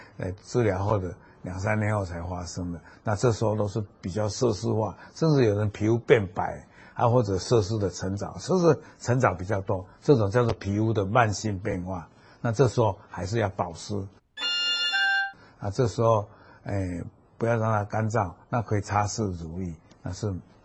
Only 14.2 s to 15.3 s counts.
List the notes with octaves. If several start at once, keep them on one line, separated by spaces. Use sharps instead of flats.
F6 A6
G5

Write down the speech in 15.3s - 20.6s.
啊，这时候，哎，不要让它干燥，那可以擦拭乳液，那是，